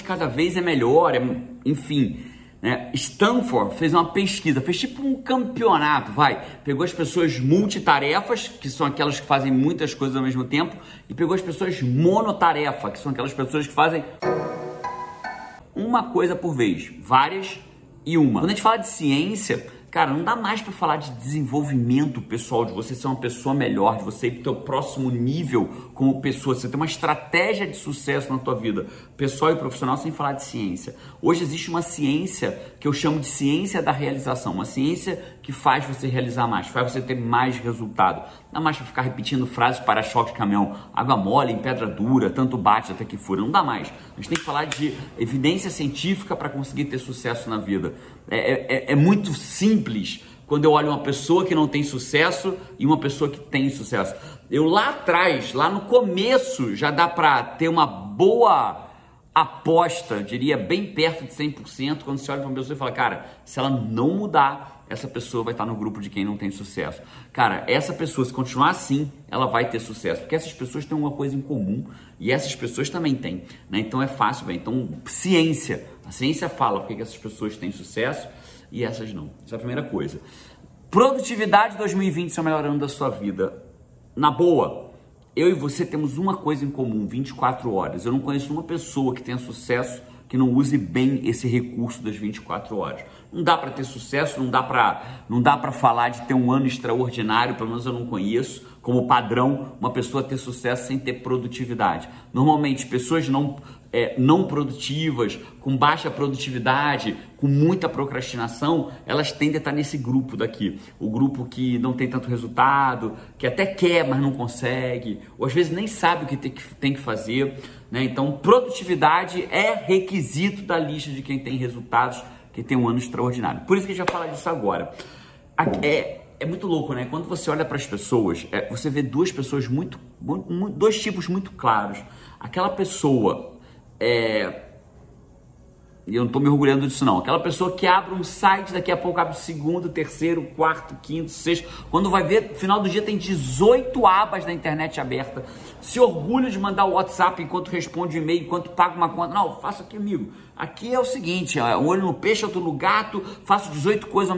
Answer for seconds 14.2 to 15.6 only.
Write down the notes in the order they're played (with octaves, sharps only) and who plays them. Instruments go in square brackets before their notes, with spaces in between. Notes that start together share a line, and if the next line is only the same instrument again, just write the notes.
[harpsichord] F#2 D#3 F#3 B3 A5 C#6
G#5 B5
F#5 A5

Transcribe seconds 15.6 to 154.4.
uma coisa por vez, várias e uma. Quando a gente fala de ciência, Cara, não dá mais para falar de desenvolvimento pessoal, de você ser uma pessoa melhor, de você ir para o teu próximo nível como pessoa, você ter uma estratégia de sucesso na tua vida, pessoal e profissional, sem falar de ciência. Hoje existe uma ciência que eu chamo de ciência da realização, uma ciência que faz você realizar mais, faz você ter mais resultado. Não dá mais para ficar repetindo frases para choque de caminhão, água mole, em pedra dura, tanto bate até que fura. Não dá mais. A gente tem que falar de evidência científica para conseguir ter sucesso na vida. É, é, é, é muito simples quando eu olho uma pessoa que não tem sucesso e uma pessoa que tem sucesso. Eu lá atrás, lá no começo, já dá para ter uma boa aposta, diria bem perto de 100%, quando você olha para uma pessoa e fala, cara, se ela não mudar, essa pessoa vai estar no grupo de quem não tem sucesso. Cara, essa pessoa, se continuar assim, ela vai ter sucesso, porque essas pessoas têm uma coisa em comum e essas pessoas também têm, né? Então é fácil, velho. Então, ciência. A ciência fala porque essas pessoas têm sucesso e essas não. Essa é a primeira coisa. Produtividade 2020 é o melhor ano da sua vida. Na boa, eu e você temos uma coisa em comum, 24 horas. Eu não conheço uma pessoa que tenha sucesso que não use bem esse recurso das 24 horas. Não dá para ter sucesso, não dá para não dá para falar de ter um ano extraordinário, pelo menos eu não conheço como padrão uma pessoa ter sucesso sem ter produtividade. Normalmente pessoas não é, não produtivas, com baixa produtividade, com muita procrastinação, elas tendem a estar nesse grupo daqui. O grupo que não tem tanto resultado, que até quer, mas não consegue, ou às vezes nem sabe o que tem que, tem que fazer. Né? Então, produtividade é requisito da lista de quem tem resultados, que tem um ano extraordinário. Por isso que a gente vai falar disso agora. É, é muito louco, né? Quando você olha para as pessoas, é, você vê duas pessoas muito, muito, dois tipos muito claros. Aquela pessoa é, e eu não estou me orgulhando disso não. Aquela pessoa que abre um site, daqui a pouco abre o segundo, terceiro, quarto, quinto, sexto. Quando vai ver, final do dia tem 18 abas da internet aberta. Se orgulha de mandar o WhatsApp enquanto responde o e-mail, enquanto paga uma conta. Não, faço aqui, amigo. Aqui é o seguinte, um olho no peixe, outro no gato, faço 18 coisas ao